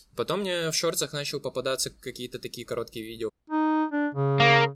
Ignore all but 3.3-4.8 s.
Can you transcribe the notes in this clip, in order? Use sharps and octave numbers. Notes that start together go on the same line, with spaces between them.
D#4
D4
C#3
A#3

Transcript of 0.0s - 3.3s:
Потом мне в шорцах начал попадаться какие-то такие короткие видео